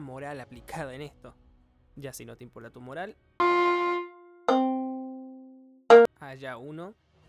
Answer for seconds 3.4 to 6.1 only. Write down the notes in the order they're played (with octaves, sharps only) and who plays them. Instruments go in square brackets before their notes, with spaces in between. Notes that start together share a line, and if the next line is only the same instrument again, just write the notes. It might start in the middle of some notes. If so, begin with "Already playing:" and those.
Already playing: [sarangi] F4
[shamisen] C4
A#3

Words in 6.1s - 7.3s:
allá uno,